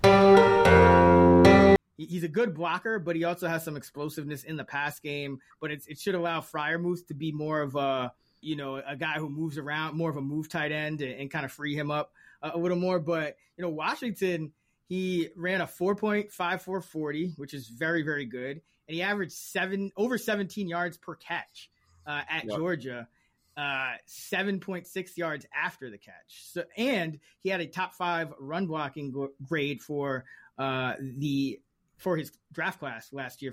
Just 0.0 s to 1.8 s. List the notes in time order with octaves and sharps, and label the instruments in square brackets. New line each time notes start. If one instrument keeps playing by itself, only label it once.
[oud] G3
A#4
F2
G3